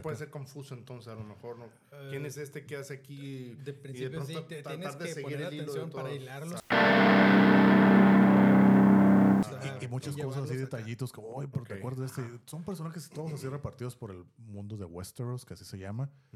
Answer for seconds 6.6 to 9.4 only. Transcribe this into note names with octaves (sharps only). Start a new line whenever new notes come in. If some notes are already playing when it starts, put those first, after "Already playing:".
G2 C3 A3 A#3 D4